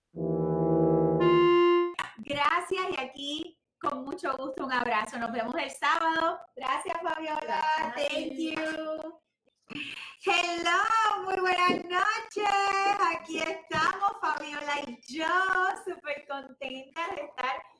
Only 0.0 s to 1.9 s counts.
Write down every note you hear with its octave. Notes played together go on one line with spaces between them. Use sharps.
D#2 E3
F4